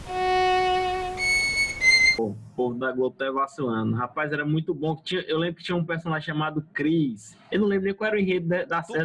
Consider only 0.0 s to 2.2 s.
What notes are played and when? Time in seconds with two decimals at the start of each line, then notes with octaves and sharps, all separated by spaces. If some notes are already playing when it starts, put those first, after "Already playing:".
0.12 F#4
1.19 C#7
1.82 C7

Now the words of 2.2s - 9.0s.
O povo da Globo tá vacilando. Rapaz, era muito bom. que Tinha, eu lembro que tinha um personagem chamado Cris. Eu não lembro nem qual era o enredo da, da Tu série.